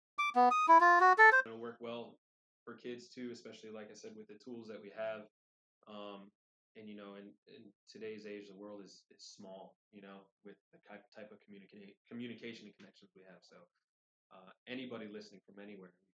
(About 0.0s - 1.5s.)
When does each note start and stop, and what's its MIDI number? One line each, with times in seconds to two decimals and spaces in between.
0.19 0.30 86
0.35 0.49 59
0.51 0.66 87
0.68 0.78 64
0.81 0.99 65
1.00 1.13 66
1.18 1.30 69
1.32 1.40 72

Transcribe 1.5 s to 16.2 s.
it'll work well for kids too, especially like I said, with the tools that we have. Um, and you know, in, in today's age, the world is, is small, you know, with the type type of communicate communication and connections we have. So uh, anybody listening from anywhere, we